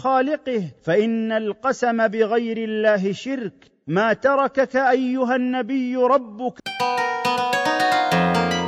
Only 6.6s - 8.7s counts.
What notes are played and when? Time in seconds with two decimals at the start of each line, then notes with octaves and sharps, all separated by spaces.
6.66 G5
6.80 B3
6.97 A#4
7.25 B3
7.38 B3
7.53 C#5
7.65 D#4
7.80 F#4
7.92 F4
8.12 F2
8.35 A#3
8.51 B5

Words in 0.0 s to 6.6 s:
خالقه فإن القسم بغير الله شرك. ما تركك أيها النبي ربك